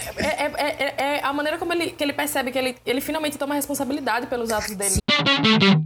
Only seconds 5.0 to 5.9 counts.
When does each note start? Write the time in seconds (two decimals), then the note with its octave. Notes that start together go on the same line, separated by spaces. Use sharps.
5.10 D4
5.27 C#4
5.45 A3
5.62 G3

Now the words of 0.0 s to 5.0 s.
é, é, a maneira como ele, que ele percebe que ele, ele finalmente toma responsabilidade pelos atos dele Sim.